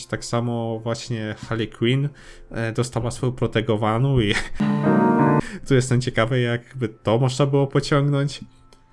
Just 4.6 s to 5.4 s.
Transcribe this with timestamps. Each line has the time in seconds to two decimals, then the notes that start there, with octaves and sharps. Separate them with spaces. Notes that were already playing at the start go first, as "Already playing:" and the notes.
Already playing: D3 G#3
4.83 F#3 A#3 D#4
5.19 D3